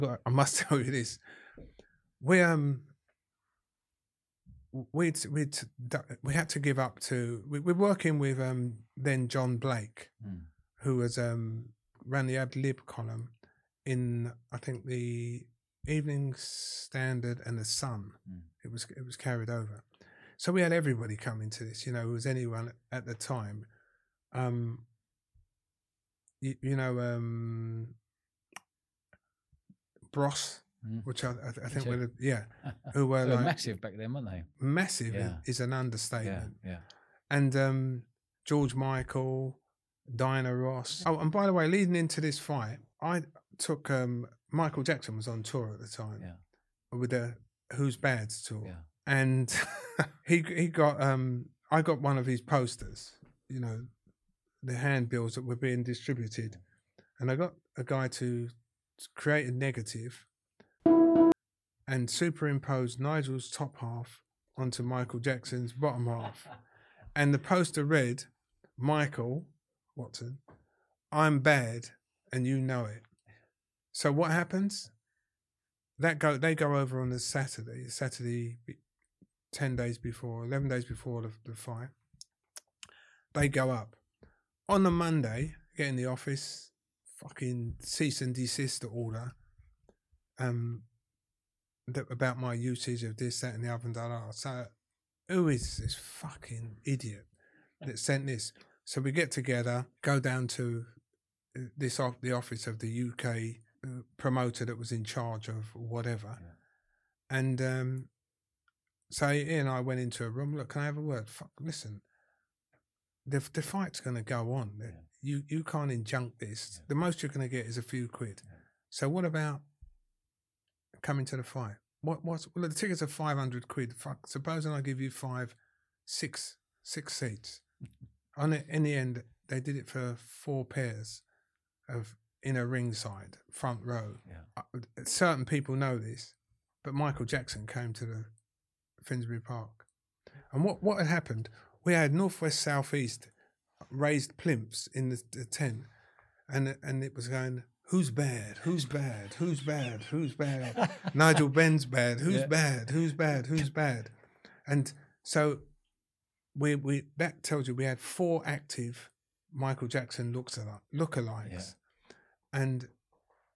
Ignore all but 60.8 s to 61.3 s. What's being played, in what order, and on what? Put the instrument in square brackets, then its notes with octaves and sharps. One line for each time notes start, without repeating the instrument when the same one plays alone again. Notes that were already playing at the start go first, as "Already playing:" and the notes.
[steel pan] E4
E4